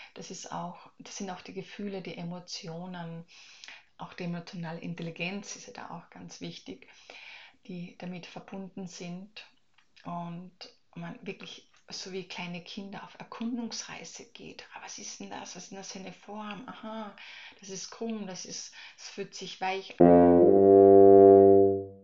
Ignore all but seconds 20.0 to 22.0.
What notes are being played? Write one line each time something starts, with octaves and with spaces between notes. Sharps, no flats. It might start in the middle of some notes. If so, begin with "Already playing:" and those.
Already playing: F2
G2